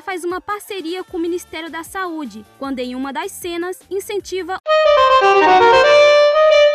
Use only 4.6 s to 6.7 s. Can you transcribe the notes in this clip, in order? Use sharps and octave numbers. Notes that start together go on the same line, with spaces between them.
D#5
D5
C5
C5
G4
G4
D#4
F#4
A#4
C5
D5
D#5
D5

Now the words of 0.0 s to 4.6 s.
faz uma parceria com o Ministério da Saúde, quando em uma das cenas incentiva